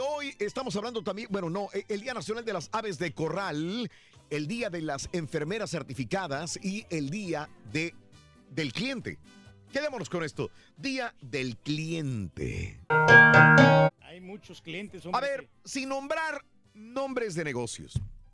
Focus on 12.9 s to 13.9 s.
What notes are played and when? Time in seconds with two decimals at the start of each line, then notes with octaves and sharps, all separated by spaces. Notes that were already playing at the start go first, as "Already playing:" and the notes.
Already playing: D#3
13.08 A#3
13.34 D#3
13.58 C#4